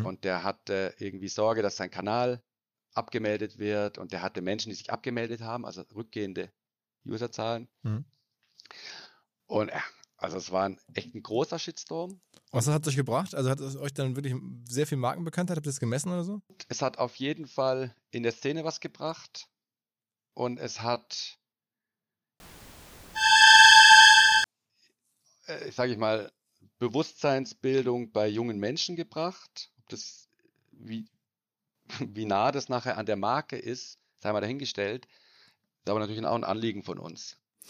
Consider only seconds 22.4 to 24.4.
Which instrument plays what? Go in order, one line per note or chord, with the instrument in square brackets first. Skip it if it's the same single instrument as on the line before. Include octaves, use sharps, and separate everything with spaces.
[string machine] A5 G6 G#6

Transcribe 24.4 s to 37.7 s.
äh, sage ich mal, Bewusstseinsbildung bei jungen Menschen gebracht. Ob das, wie, wie nah das nachher an der Marke ist, sei mal dahingestellt. Das ist aber natürlich auch ein Anliegen von uns.